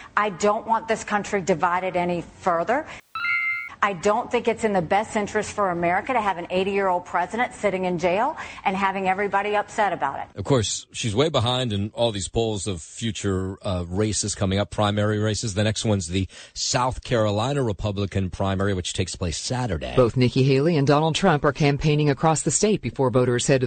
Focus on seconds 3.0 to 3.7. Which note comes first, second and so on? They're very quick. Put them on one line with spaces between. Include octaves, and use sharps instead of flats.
E6 F6 C7 C#7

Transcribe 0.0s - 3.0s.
I don't want this country divided any further.